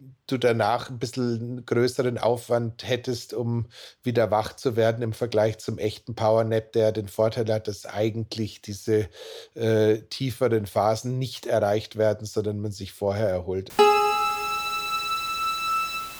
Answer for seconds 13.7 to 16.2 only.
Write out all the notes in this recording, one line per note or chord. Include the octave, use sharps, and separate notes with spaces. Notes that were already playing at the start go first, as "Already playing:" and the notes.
G#4 E6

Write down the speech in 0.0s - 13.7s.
du danach ein bisschen größeren Aufwand hättest, um wieder wach zu werden im Vergleich zum echten Powernap, der den Vorteil hat, dass eigentlich diese äh, tieferen Phasen nicht erreicht werden, sondern man sich vorher erholt.